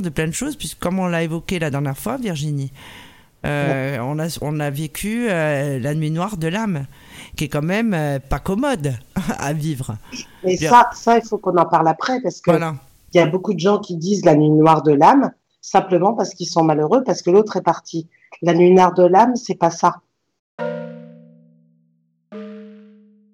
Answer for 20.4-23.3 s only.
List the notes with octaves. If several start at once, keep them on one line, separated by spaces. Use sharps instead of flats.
E3 A#3 B4 C5 D5 A#5
G#3 A4